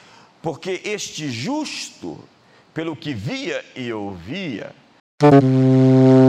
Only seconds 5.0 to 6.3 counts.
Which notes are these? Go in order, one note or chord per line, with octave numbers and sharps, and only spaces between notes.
D3
C#3
C3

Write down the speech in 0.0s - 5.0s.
Porque este justo, pelo que via e ouvia,